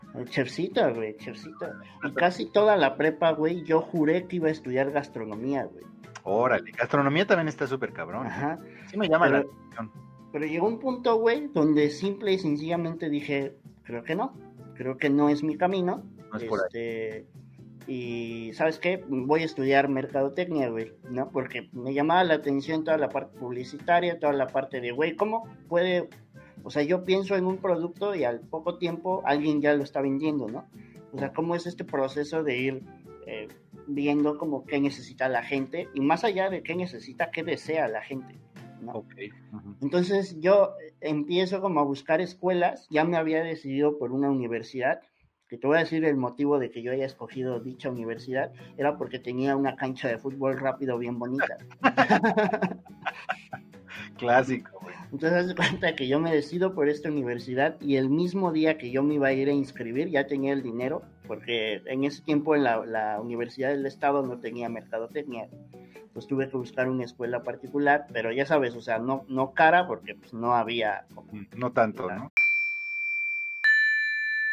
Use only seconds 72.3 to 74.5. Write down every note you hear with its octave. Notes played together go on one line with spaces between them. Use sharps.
D7
A6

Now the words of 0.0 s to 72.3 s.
Chefcita, güey, chefcita. Y casi toda la prepa, güey, yo juré que iba a estudiar gastronomía, güey. Órale, gastronomía también está súper cabrón. Ajá. Sí me llama la atención. Pero llegó un punto, güey, donde simple y sencillamente dije, creo que no, creo que no es mi camino. No es por ahí. Este, y, ¿sabes qué? Voy a estudiar mercadotecnia, güey, ¿no? Porque me llamaba la atención toda la parte publicitaria, toda la parte de, güey, ¿cómo puede...? O sea, yo pienso en un producto y al poco tiempo alguien ya lo está vendiendo, ¿no? O sea, ¿cómo es este proceso de ir eh, viendo como qué necesita la gente y más allá de qué necesita, qué desea la gente? Entonces yo empiezo como a buscar escuelas, ya me había decidido por una universidad, que te voy a decir el motivo de que yo haya escogido dicha universidad, era porque tenía una cancha de fútbol rápido bien bonita. Clásico. Entonces, haz cuenta que yo me decido por esta universidad y el mismo día que yo me iba a ir a inscribir ya tenía el dinero, porque en ese tiempo en la, la Universidad del Estado no tenía mercadotecnia pues tuve que buscar una escuela particular, pero ya sabes, o sea, no, no cara porque pues no había... Mm, no tanto, ¿no?